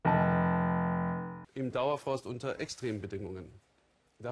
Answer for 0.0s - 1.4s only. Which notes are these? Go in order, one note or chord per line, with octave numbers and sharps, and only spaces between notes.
F1 A5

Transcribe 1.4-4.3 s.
im Dauerfrost unter Extrembedingungen. Da